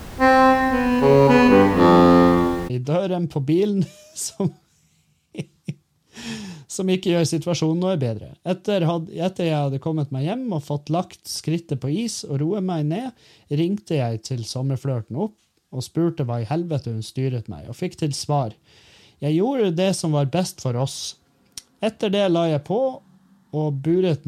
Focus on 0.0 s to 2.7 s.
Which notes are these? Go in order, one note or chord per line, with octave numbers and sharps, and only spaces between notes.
C4
B3
C#3
B3
G2
F2